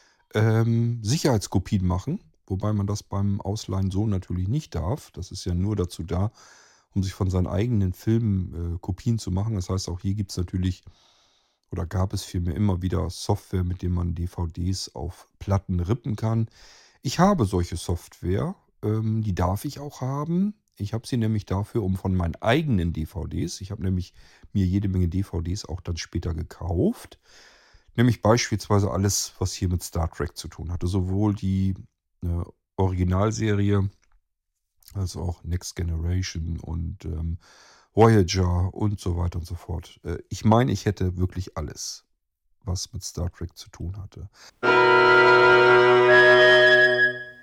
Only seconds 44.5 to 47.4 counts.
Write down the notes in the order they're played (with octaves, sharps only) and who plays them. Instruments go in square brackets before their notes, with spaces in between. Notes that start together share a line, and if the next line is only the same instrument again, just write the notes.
[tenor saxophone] B2 [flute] E4 [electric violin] A#4 B4 [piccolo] F6
[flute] D#5 [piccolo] G#6